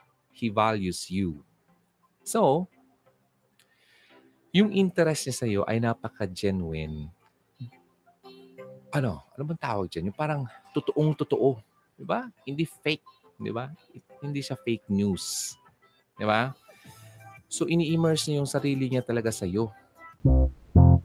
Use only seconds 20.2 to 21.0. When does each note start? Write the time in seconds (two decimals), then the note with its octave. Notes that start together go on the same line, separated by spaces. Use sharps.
20.25 C2 C3
20.76 F2 C3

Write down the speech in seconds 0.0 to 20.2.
He values you. So, yung interest niya sa iyo ay napaka-genuine ano, ano bang tawag dyan? Yung parang totoong totoo. Di ba? Hindi fake. Di ba? Hindi siya fake news. Di ba? So, ini-immerse niya yung sarili niya talaga sa iyo.